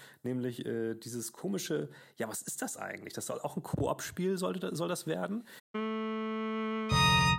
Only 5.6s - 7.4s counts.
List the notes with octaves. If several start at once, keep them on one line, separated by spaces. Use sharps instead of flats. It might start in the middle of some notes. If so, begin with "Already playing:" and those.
A3
F1 D2 A#5 D#6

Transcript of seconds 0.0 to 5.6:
Nämlich äh, dieses komische, ja, was ist das eigentlich? Das soll auch ein Koop-Spiel, soll das werden?